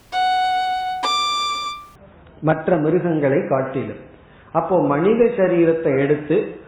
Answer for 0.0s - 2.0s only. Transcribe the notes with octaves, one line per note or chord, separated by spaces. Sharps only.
F#5
D6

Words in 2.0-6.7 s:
மற்ற மிருகங்களை காட்டிலும். அப்போ மனித சரீரத்தை எடுத்து